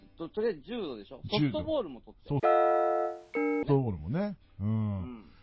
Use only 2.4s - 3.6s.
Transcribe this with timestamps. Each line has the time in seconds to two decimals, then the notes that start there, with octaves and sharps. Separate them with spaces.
2.43 F4 A4 D#5 F5 F#5 E6
3.34 D4 A#4 C#7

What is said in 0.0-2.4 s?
と、とりあえず柔道でしょ？ソフトボールも取ってる、ね。